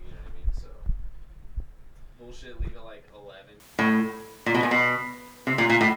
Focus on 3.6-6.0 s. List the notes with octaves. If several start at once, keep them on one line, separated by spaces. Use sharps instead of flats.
A2
A#2
B2
A#2
B2
C3
A#2
A#2
A2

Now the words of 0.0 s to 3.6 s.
You know what I mean? So. Bullshit. Leave at like eleven.